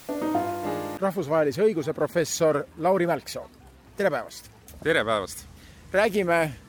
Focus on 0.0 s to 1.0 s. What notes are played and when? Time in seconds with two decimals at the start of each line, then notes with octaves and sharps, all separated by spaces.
0.09 D4
0.22 D#4
0.34 G2 F4
0.63 D#3 G#3 D4 G#4